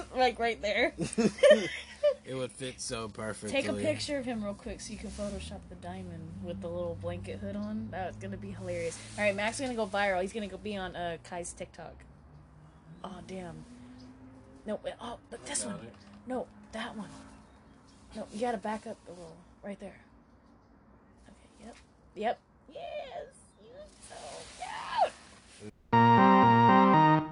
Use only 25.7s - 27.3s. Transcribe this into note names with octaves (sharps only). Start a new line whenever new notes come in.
A#2 A#5
G3 C4
A#2
G3 C4
D#3 A#5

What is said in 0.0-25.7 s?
like right there. it would fit so perfectly. Take a picture of him real quick so you can Photoshop the diamond with the little blanket hood on. That's gonna be hilarious. All right, Max is gonna go viral. He's gonna go be on uh, Kai's TikTok. Oh damn. No, wait, oh, but this one. it. No, that one. No, you gotta back up a little. Right there. Okay. Yep. Yep. Yes. You so cute.